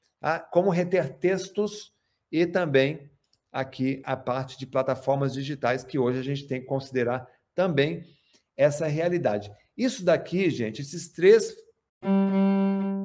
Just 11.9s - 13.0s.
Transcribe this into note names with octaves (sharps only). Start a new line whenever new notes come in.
G3
G3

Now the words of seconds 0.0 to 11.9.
tá? como reter textos e também aqui a parte de plataformas digitais, que hoje a gente tem que considerar também essa realidade. Isso daqui, gente, esses três